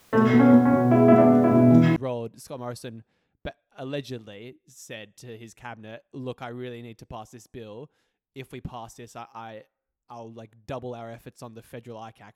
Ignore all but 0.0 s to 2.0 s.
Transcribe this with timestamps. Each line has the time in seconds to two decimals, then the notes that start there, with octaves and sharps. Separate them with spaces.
0.13 B2 A3
0.33 B3
0.39 C#4
0.53 B3
0.65 C#4
0.73 B2
0.91 G#3 E4
1.08 B3 E4
1.18 D4
1.31 D4
1.44 E4
1.50 B2
1.71 E3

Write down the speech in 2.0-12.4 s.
rolled. Scott Morrison, but allegedly said to his cabinet, "Look, I really need to pass this bill. If we pass this, I." I I'll like double our efforts on the federal ICAC.